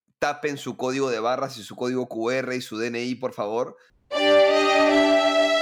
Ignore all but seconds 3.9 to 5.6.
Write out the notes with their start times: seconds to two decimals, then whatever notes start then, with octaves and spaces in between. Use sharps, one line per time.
4.15 D4 G4 D5
4.54 D#5
4.93 E5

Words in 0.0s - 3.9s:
tapen su código de barras y su código QR y su DNI, por favor.